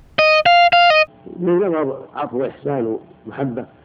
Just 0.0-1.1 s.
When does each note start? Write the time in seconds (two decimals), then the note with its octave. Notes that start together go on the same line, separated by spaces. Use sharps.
0.19 D#5
0.46 F5
0.73 F5
0.90 D#5